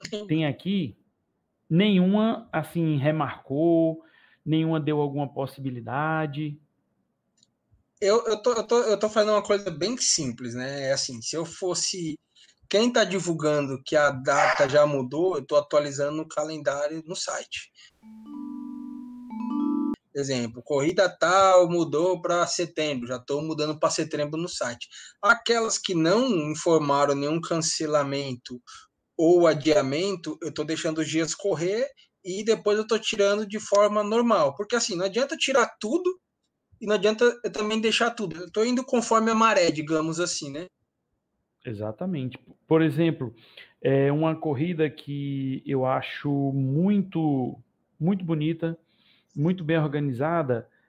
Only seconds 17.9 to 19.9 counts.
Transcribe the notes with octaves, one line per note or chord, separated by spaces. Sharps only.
A3
D4
B3
A3
B3
D4
E4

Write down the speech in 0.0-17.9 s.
tem aqui, nenhuma assim remarcou, nenhuma deu alguma possibilidade? Eu, eu, tô, eu, tô, eu tô fazendo uma coisa bem simples, né? É assim, se eu fosse quem está divulgando que a data já mudou, eu estou atualizando o calendário no site.